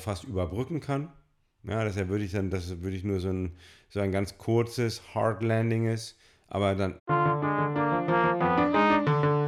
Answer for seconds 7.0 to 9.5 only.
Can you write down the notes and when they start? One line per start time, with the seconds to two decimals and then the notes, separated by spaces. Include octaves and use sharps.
7.09 D3 F4
7.25 D3
7.42 G#3 D4
7.58 D3
7.75 A#3 D4
7.92 F3
8.08 F3 A#3
8.24 F3
8.41 F2 B3
8.58 D4
8.73 G#3 D#4
8.90 D4
9.07 D3
9.23 D3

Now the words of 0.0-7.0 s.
fast überbrücken kann. Ja, dass er wirklich dann, dass wirklich nur so ein, so ein ganz kurzes Hard Landing ist, aber dann